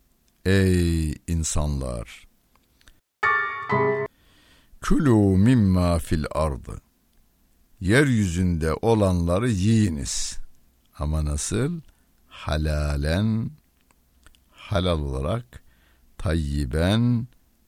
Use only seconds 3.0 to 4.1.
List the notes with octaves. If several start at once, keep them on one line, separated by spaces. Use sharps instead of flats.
C#6 D6 F6 A6 A#6 C#7
C3 G#4 B5 C6 B6